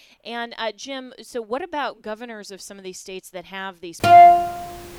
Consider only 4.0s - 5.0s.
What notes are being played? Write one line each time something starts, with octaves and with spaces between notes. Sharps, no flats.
F4